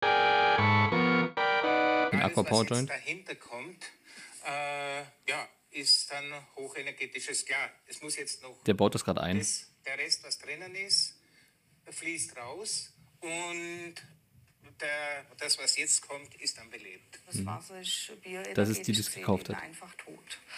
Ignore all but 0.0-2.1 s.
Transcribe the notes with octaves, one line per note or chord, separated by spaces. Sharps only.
G#4 A#4 D5 G5 G#5
G#2 A4 B5 C#6
F3 B3 A#4 C#6
A#4 D5 G5 B5
D#4 B4 D5 F#5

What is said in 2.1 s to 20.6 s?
den alles, Aqua Power was jetzt Joint. dahinter kommt, äh, ja, ist dann hochenergetisches Klar. Es muss jetzt noch Der baut das gerade ein. das, der Rest, was drinnen ist, fließt raus und der, das, was jetzt kommt, ist dann belebt. Das Wasser ist bioenergetisch Das ist die, die es gekauft hat. einfach tot.